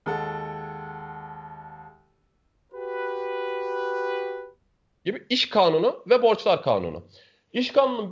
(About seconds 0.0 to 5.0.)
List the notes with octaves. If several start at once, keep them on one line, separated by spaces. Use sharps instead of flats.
D#2 G#3 A4 F#5
F#4 G4 B4